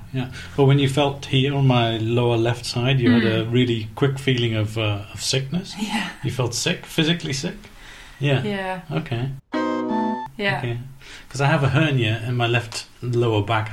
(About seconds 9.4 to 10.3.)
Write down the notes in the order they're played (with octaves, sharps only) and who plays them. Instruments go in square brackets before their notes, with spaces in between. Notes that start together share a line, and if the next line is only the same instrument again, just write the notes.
[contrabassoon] B2 [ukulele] D#4 [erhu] C5
[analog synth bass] A3 [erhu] A5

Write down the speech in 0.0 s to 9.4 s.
Yeah. Well, when you felt here on my lower left side, you had a really quick feeling of uh, of sickness. Yeah. You felt sick, physically sick. Yeah. Yeah. Okay.